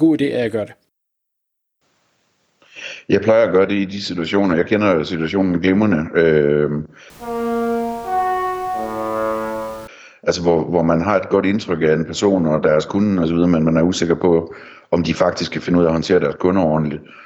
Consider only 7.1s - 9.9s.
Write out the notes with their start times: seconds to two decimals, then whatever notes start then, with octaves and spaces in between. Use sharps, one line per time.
7.21 A#3
8.06 F#4
8.74 A2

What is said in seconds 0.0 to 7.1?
god idé, at jeg gør det. Jeg plejer at gøre det i de situationer, jeg kender situationen glimrende, øh,